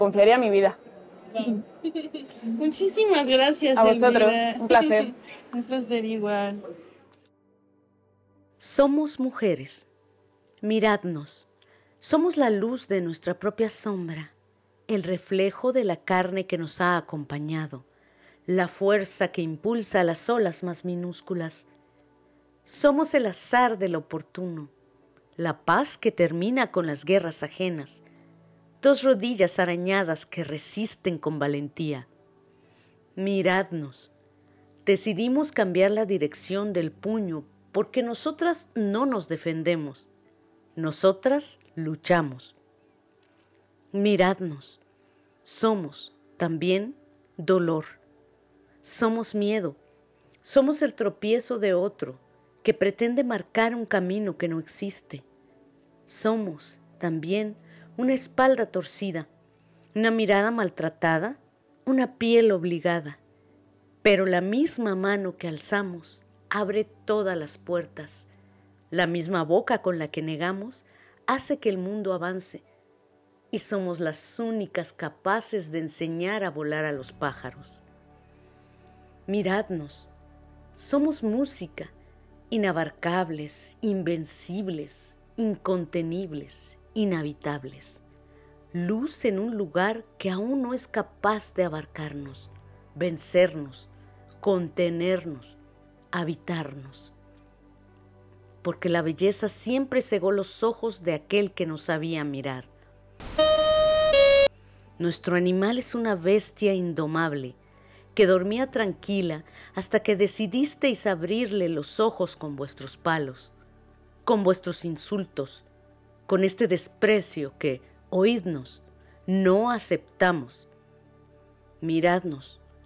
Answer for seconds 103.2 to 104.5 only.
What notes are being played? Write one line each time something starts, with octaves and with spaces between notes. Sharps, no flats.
D#5
D#5
C#5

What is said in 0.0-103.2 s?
confiaría mi vida. Muchísimas gracias. A vosotros, un placer. un placer igual. Somos mujeres. Miradnos. Somos la luz de nuestra propia sombra, el reflejo de la carne que nos ha acompañado, la fuerza que impulsa a las olas más minúsculas. Somos el azar del oportuno, la paz que termina con las guerras ajenas, dos rodillas arañadas que resisten con valentía. Miradnos. Decidimos cambiar la dirección del puño porque nosotras no nos defendemos, nosotras luchamos. Miradnos. Somos también dolor. Somos miedo. Somos el tropiezo de otro que pretende marcar un camino que no existe. Somos también una espalda torcida, una mirada maltratada, una piel obligada. Pero la misma mano que alzamos abre todas las puertas. La misma boca con la que negamos hace que el mundo avance. Y somos las únicas capaces de enseñar a volar a los pájaros. Miradnos. Somos música, inabarcables, invencibles, incontenibles, inhabitables, luz en un lugar que aún no es capaz de abarcarnos, vencernos, contenernos, habitarnos. Porque la belleza siempre cegó los ojos de aquel que nos sabía mirar.